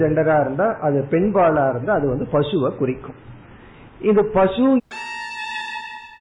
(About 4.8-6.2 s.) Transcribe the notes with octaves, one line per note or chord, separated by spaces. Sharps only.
A5 A#5